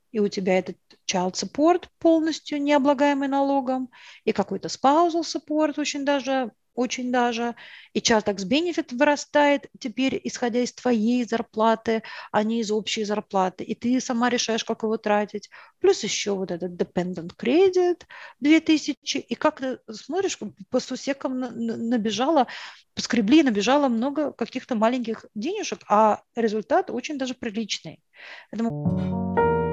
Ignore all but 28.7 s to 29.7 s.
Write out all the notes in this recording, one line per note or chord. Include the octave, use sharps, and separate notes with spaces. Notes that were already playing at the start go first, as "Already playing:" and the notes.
Already playing: D3
F#2
A#3
E2 A#4